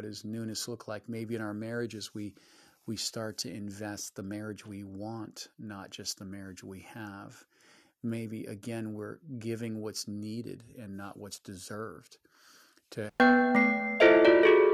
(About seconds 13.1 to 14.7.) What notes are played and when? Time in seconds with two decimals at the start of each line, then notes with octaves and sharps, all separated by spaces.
13.20 B3 B4 G5 G6
13.55 A3 C7
14.00 E4 F4 A4 C5 D#5 E5
14.25 F4 F#4 D5
14.43 F#4 G#4 A4